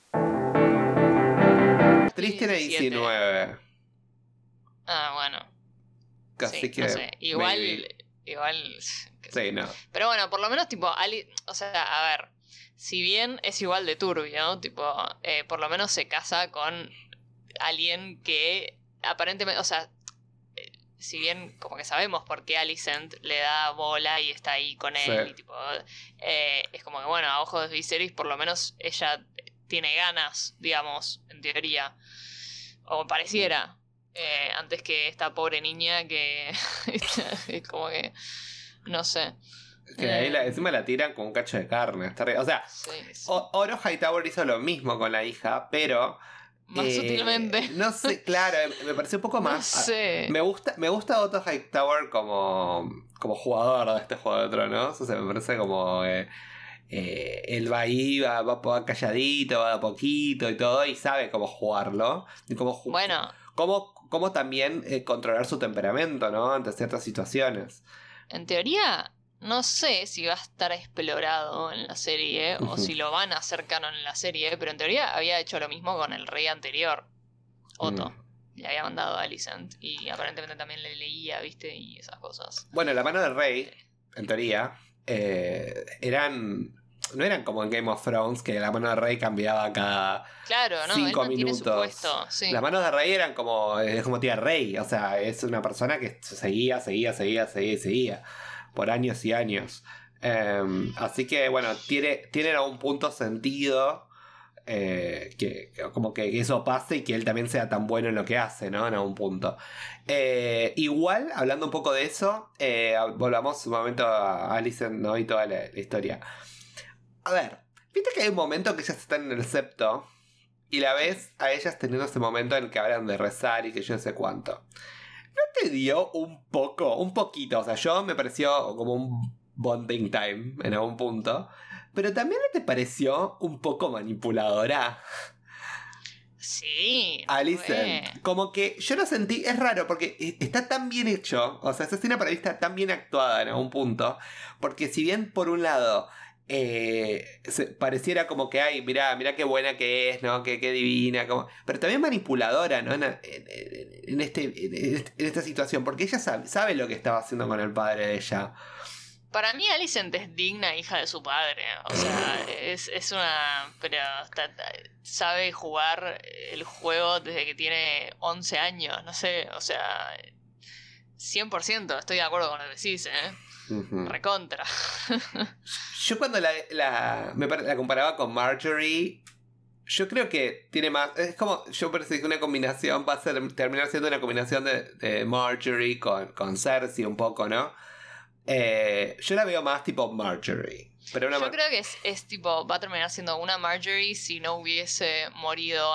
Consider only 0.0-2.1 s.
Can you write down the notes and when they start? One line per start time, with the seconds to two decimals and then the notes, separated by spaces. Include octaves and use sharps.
0.14 E3 A3 D4
0.34 C3
0.55 E3 A3 D4
0.76 C3
0.96 E3 A3 D4
1.17 C3
1.37 E3 G3 A#3 D4
1.58 C3
1.79 E3 G3 A#3 D4